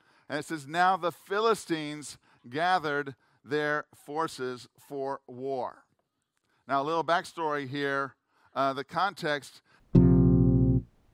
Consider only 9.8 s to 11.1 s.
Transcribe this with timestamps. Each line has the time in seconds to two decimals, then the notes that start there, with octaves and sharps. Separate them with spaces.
9.95 A#1 C3 F3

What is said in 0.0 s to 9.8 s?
And it says, Now the Philistines gathered their forces for war. Now, a little backstory here. Uh, the context